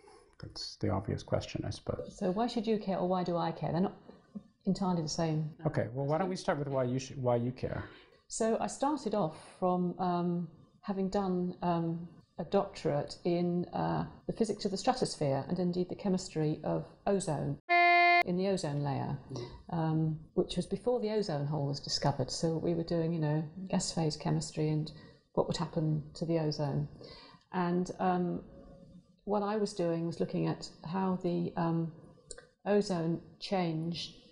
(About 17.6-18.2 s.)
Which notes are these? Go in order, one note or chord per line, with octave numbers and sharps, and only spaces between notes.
F4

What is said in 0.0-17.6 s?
That's the obvious question, I suppose. So, why should you care, or why do I care? They're not entirely the same. Okay, well, why don't we start with why you should, why you care? So, I started off from um, having done um, a doctorate in uh, the physics of the stratosphere and indeed the chemistry of ozone